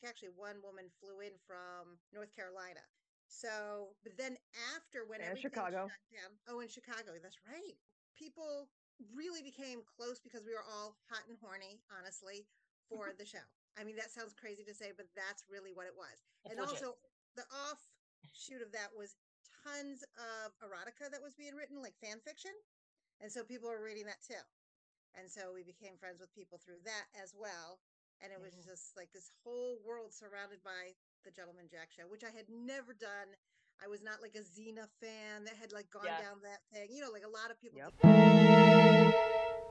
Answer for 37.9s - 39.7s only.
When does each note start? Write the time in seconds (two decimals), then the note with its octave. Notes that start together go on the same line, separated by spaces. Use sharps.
38.04 E3 G#3 A3 A4 A#4 E5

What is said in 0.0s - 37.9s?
Actually, one woman flew in from North Carolina. So, but then after when and Chicago. Down, oh, in Chicago, that's right. People really became close because we were all hot and horny, honestly, for the show. I mean, that sounds crazy to say, but that's really what it was. That's and legit. also, the offshoot of that was tons of erotica that was being written, like fan fiction. And so people were reading that too. And so we became friends with people through that as well. And it was mm-hmm. just like this whole world surrounded by the Gentleman Jack show, which I had never done. I was not like a Xena fan that had like gone yes. down that thing. You know, like a lot of people yep.